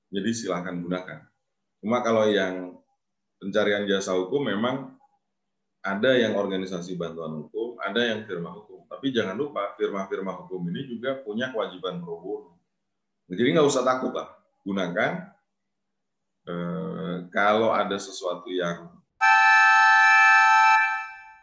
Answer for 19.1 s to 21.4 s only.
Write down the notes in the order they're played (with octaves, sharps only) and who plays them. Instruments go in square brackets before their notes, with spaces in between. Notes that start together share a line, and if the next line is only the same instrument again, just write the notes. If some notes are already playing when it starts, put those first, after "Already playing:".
[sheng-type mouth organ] G5 A5 E6